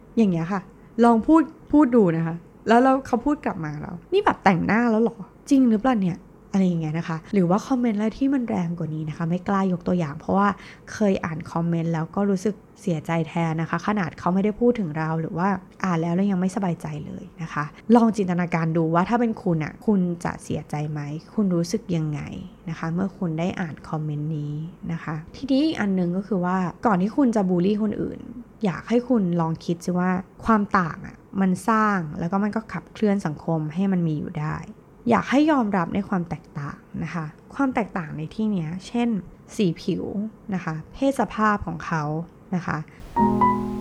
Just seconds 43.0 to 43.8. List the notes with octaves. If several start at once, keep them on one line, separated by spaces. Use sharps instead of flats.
B2 G#3 A#5
B5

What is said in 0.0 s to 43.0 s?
อย่างเงี้ยค่ะลองพูดพูดดูนะคะแล้วเราเขาพูดกลับมาเรา นี่แบบแต่งหน้าแล้วหรอจริงหรือเปล่าเนี่ยอะไรอย่างเงี้ยนะคะ หรือว่าคอมเมนต์อะไรที่มันแรงกว่านี้นะคะ ไม่กล้ายกตัวอย่าง เพราะว่าเคยอ่านคอมเมนต์แล้วก็รู้สึกเสียใจแทนนะคะ ขนาดเขาไม่ได้พูดถึงเราหรือว่าอ่านแล้วแล้วยังไม่สบายใจเลยนะคะลองจินตนาการดูว่าถ้าเป็นคุณอะ่ะคุณจะเสียใจไหมคุณรู้สึกยังไงนะคะ เมื่อคุณได้อ่านคอมเมนต์นี้นะคะ ทีนี้อีกอันนึงก็คือว่าก่อนที่คุณจะบูลลี่คนอื่นอยากให้คุณลองคิดซิว่าความต่างอะมันสร้างแล้วก็มันก็ขับเคลื่อนสังคมให้มันมีอยู่ได้อยากให้ยอมรับในความแตกต่างนะคะ ความแตกต่างในที่นี้เช่นสีผิวนะคะ เพศสภาพของเขานะคะ